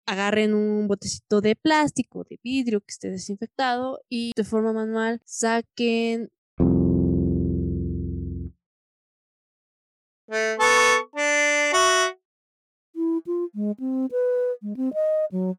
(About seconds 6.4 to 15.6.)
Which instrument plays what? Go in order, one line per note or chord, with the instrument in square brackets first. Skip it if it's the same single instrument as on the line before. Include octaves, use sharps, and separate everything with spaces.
[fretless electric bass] C2 F2
[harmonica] A3
B3 A4 C#6
D4 A5
F#4 E5
[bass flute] E4
F4
G#3
C4
B4
G#3
C4
D#5
F#3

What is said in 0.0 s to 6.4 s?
Agarren un botecito de plástico, de vidrio que esté desinfectado y de forma manual saquen